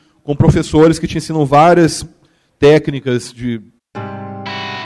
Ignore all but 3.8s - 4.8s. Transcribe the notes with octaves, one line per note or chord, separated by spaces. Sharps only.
G#2 C3 G3
E4 F#4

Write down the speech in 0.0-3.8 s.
com professores que te ensinam várias técnicas de